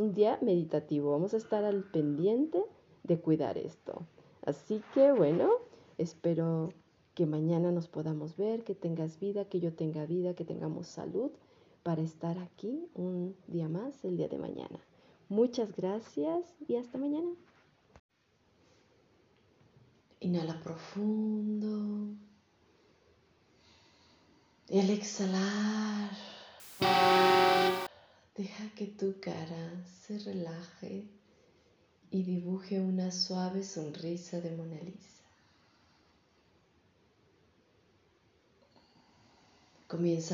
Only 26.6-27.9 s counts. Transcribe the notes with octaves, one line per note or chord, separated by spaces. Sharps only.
F#3 F#4 G4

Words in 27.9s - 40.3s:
deja que tu cara se relaje y dibuje una suave sonrisa de Mona Lisa. Comienza